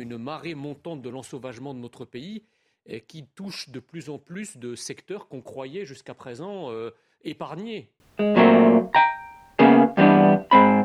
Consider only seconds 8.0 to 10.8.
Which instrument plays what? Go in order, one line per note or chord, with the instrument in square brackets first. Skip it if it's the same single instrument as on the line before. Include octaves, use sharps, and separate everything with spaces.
[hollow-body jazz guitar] G#3
A#2 F#3 A3 A#3 C4
G5 A#5
C#3 A#3 B3 G#4
G2 E3 G3 A#3 B3 D4
G#2 C4 B5